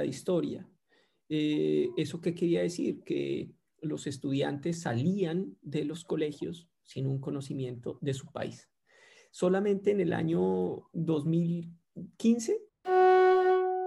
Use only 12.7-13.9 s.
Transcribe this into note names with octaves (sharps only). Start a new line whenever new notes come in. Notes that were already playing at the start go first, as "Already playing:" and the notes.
F#4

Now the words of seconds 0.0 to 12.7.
de historia. Eh, ¿Eso qué quería decir? Que los estudiantes salían de los colegios sin un conocimiento de su país. Solamente en el año 2015